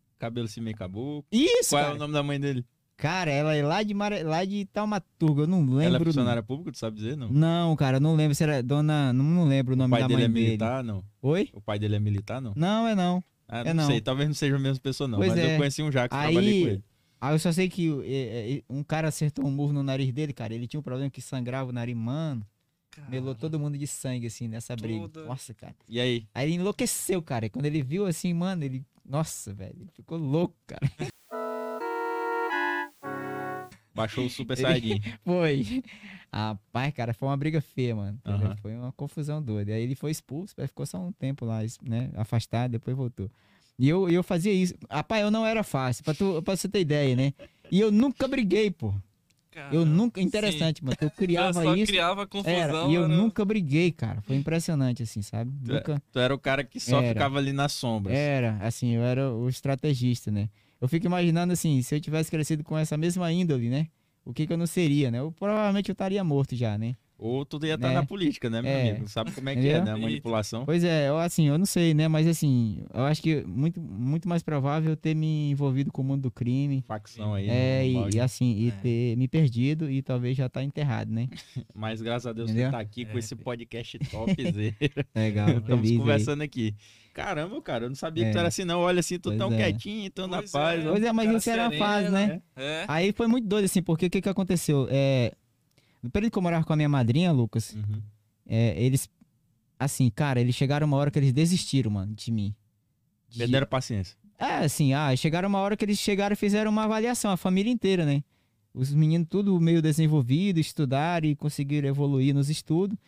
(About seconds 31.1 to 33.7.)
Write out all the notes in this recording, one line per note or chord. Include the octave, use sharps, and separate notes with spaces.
B3 A4 D#5 E5
E4 F#4 A#4
D4 F4 G#5 A5 B5
G#2 C#3 C#4 F#4